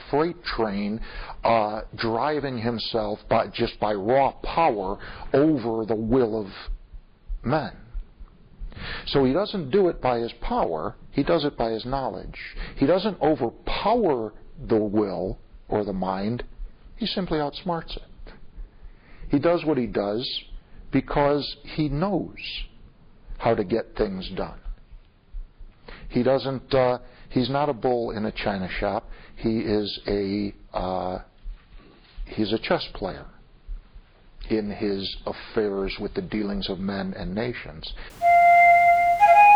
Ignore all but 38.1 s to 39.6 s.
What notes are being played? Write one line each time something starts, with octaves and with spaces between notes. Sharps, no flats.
F5
G#5
F5
G#5